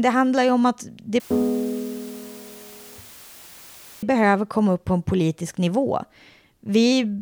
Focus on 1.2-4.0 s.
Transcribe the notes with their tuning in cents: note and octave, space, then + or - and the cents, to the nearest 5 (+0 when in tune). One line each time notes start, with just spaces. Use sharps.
G#3 +0 B3 +0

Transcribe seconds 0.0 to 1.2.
det handlar ju om att det